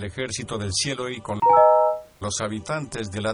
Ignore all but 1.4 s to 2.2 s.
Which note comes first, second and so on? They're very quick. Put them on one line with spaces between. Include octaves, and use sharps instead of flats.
A#5 B4 G#5 E6 D#5